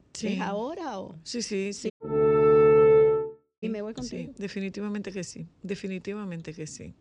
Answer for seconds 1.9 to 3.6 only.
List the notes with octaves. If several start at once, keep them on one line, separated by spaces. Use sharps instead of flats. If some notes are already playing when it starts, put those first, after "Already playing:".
D2 C3 A4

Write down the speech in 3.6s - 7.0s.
Sí, me voy Sí, contigo. definitivamente que sí. Definitivamente que sí.